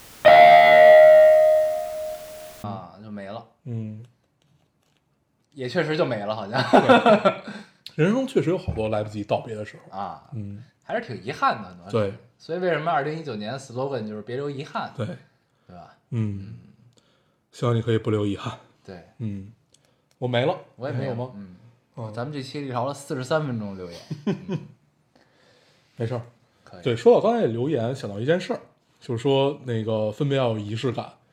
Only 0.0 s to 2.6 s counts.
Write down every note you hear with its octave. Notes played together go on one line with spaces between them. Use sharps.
D#5 F5